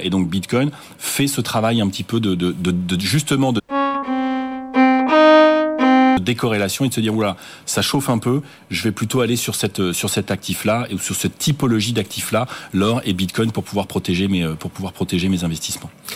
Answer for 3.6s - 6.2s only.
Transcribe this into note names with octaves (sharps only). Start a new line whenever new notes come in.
C#4
C4
C4
D#4
C4